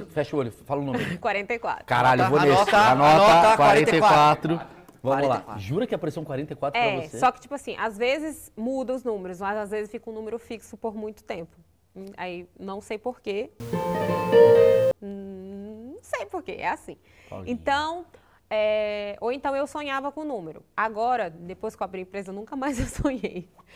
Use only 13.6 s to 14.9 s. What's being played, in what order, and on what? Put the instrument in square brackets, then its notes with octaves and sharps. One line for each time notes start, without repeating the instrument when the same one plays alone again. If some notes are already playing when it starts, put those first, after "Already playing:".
Already playing: [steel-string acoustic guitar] A#2
F3 A4 C5
D#5
D5
F3 A4 C5
A#4 D5
A#2
C5 D#5